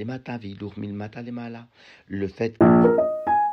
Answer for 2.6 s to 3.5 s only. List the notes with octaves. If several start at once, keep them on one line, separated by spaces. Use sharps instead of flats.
A#1
A#4
D#5
G#5